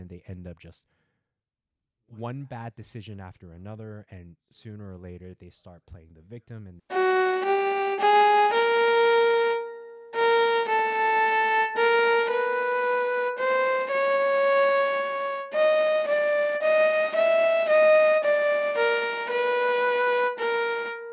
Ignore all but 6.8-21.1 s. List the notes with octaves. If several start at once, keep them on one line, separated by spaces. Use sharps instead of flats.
F#4
G4
G#4
A#4
A#4
A4
A#4
B4
C5
C#5
D#5
D5
D#5
E5
D#5
D5
A#4
B4
A#4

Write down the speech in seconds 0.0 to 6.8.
then they end up just one bad decision after another and sooner or later they start playing the victim and